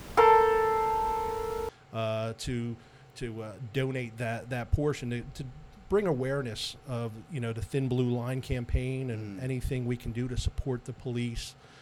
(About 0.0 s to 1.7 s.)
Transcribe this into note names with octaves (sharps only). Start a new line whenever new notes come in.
A4 A#4 C5 A5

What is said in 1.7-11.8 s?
uh, to to uh, donate that that portion to, to bring awareness of you know the thin blue line campaign and Mm. anything we can do to support the police